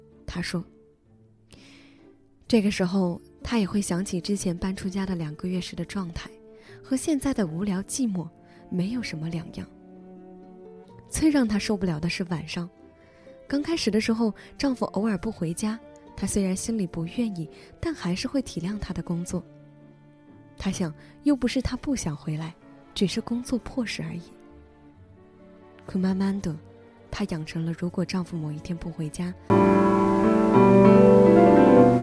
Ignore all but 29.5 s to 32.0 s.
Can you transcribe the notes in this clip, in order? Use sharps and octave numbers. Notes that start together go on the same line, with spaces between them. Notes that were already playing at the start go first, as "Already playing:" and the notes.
Already playing: A2 F3 G3 D4
A3
B2 G3
G3
A3
B3
E4
F4
D4
C4
B3
B2 F4